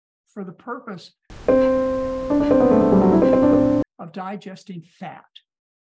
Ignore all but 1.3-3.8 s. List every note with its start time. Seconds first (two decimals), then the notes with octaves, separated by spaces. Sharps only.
1.48 C4
2.30 D4
2.40 D4
2.51 C4
2.60 B3
2.71 A3
2.81 A3
2.92 G3
3.02 F#3
3.12 E4
3.22 C4
3.33 C4
3.43 D4
3.53 C4